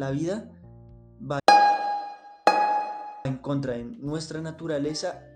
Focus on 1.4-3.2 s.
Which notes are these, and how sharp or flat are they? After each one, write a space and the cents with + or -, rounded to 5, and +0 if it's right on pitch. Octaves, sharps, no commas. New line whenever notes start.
G#5 -25
G#5 +10